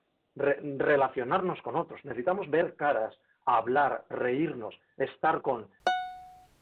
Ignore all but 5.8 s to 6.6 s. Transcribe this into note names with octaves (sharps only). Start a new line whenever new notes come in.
F#5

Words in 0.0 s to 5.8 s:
relacionarnos con otros. Necesitamos ver caras, hablar, reírnos, estar con.